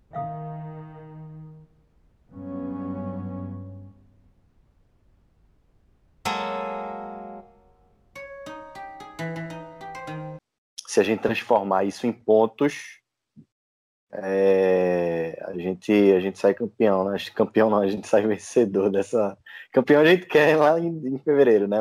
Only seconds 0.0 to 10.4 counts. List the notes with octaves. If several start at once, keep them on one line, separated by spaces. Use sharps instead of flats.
D#3 E5 F5 D#6
G2 F#3 B3 C#4
F#3 G#3 A#3 A4
C#5
D#4
G4
G#4
E3
E3
D#4
G4
C5
D#3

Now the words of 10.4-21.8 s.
se a gente transformar isso em pontos, é, a gente a gente sai campeão, né? Campeão não, a gente sai vencedor dessa. Campeão a gente quer lá em, em fevereiro, né?